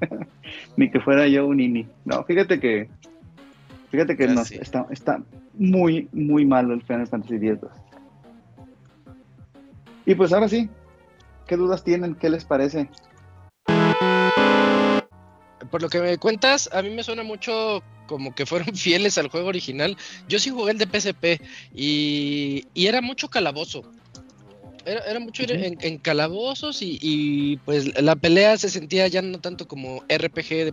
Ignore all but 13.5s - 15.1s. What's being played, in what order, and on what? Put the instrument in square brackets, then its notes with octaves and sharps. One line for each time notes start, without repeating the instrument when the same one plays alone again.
[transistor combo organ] E3 G#3 [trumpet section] A4 B4
[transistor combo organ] F#3
G#3 C4 D4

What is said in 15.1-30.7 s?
Por lo que me cuentas, a mí me suena mucho como que fueron fieles al juego original. Yo sí jugué el de PSP y, y era mucho calabozo. Era, era mucho ir en, en calabozos y, y, pues la pelea se sentía ya no tanto como RPG de